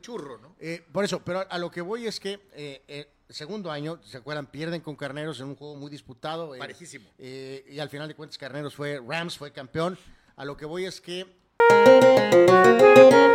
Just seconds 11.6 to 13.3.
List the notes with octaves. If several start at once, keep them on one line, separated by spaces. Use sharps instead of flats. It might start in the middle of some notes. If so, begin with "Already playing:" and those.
Already playing: A#4
G#3
C4
C4
G#3
F3
F#3 F#4
A#3
C4 G#4
C4
C#4 A#4